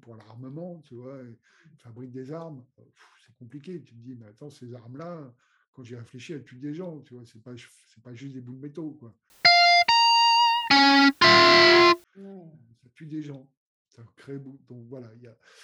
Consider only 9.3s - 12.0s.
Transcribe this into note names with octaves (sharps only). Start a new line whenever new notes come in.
F5
A#5
C#4
F4 E5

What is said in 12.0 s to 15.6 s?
Ça tue des gens ça crée donc voilà il y a,